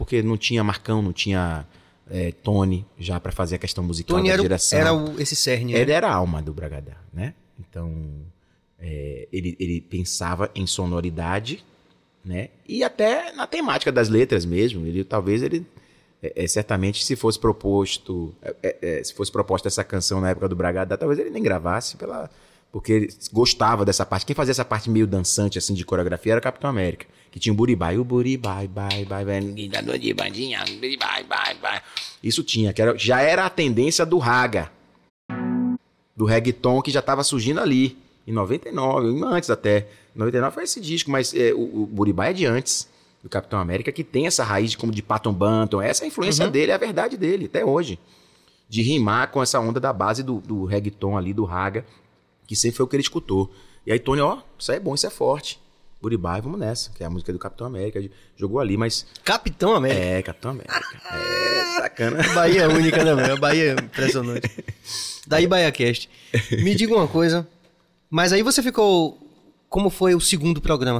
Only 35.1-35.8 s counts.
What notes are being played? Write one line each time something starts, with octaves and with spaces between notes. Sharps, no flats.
A2 F#3 B3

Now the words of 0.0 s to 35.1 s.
porque não tinha Marcão, não tinha é, Tony já para fazer a questão musical Tony da era, direção. Era o, esse cerne. Ele né? era a alma do Bragadá, né? Então é, ele, ele pensava em sonoridade, né? E até na temática das letras mesmo. Ele talvez ele é, é, certamente se fosse proposto é, é, é, se fosse proposta essa canção na época do Bragadá, talvez ele nem gravasse pela porque ele gostava dessa parte. Quem fazia essa parte meio dançante assim de coreografia era o Capitão América, que tinha o Buribai, o Buribai, bai, bai, bai, bai. Isso tinha, que era, já era a tendência do raga,